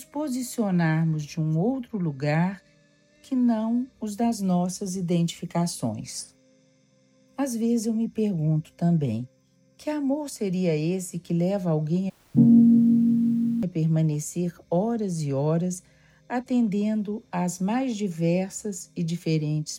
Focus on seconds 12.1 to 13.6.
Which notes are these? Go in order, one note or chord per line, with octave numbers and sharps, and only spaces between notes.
C#3 F3 A#3 C#4